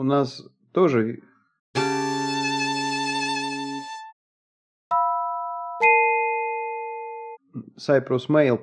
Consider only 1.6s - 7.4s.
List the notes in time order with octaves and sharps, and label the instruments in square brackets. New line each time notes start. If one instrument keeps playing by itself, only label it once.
[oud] C#3 G4 [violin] A5
[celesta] F5 B5 E6
A#4 A5 C7 D#7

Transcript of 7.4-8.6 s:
Cyprus Mail